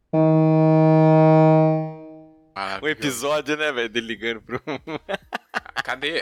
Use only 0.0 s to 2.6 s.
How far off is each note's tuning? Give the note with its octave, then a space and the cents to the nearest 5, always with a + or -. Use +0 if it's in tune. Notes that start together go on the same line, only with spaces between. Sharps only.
D#3 +25